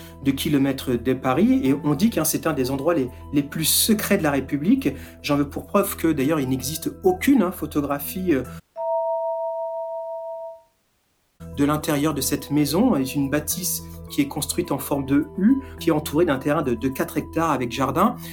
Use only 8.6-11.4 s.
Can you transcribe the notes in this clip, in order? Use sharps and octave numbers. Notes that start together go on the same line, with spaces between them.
E5 A#5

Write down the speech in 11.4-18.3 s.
de l'intérieur de cette maison. C'est une bâtisse qui est construite en forme de U, qui est entourée d'un terrain de, de 4 hectares avec jardin.